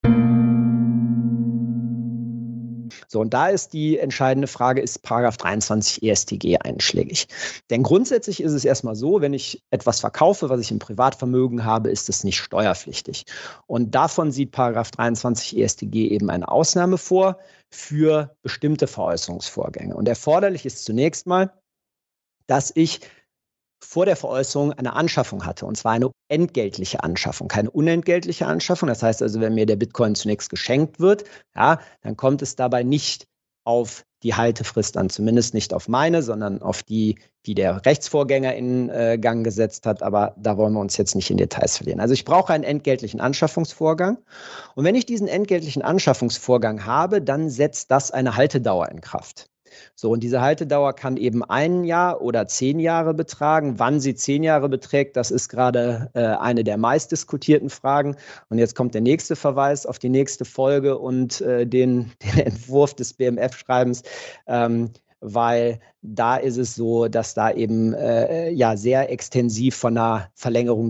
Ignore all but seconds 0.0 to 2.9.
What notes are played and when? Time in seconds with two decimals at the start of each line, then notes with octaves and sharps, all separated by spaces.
0.04 B2 A3 A#3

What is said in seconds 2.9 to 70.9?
So, und da ist die entscheidende Frage, ist Paragraph 23 ESTG einschlägig? Denn grundsätzlich ist es erstmal so, wenn ich etwas verkaufe, was ich im Privatvermögen habe, ist es nicht steuerpflichtig. Und davon sieht Paragraph 23 ESTG eben eine Ausnahme vor für bestimmte Veräußerungsvorgänge. Und erforderlich ist zunächst mal, dass ich vor der Veräußerung eine Anschaffung hatte. Und zwar eine entgeltliche Anschaffung, keine unentgeltliche Anschaffung. Das heißt also, wenn mir der Bitcoin zunächst geschenkt wird, ja, dann kommt es dabei nicht auf die Haltefrist an, zumindest nicht auf meine, sondern auf die, die der Rechtsvorgänger in äh, Gang gesetzt hat. Aber da wollen wir uns jetzt nicht in Details verlieren. Also ich brauche einen entgeltlichen Anschaffungsvorgang. Und wenn ich diesen entgeltlichen Anschaffungsvorgang habe, dann setzt das eine Haltedauer in Kraft. So, und diese Haltedauer kann eben ein Jahr oder zehn Jahre betragen. Wann sie zehn Jahre beträgt, das ist gerade äh, eine der meistdiskutierten Fragen. Und jetzt kommt der nächste Verweis auf die nächste Folge und äh, den, den, Entwurf des BMF-Schreibens. Ähm, weil da ist es so, dass da eben äh, ja sehr extensiv von einer Verlängerung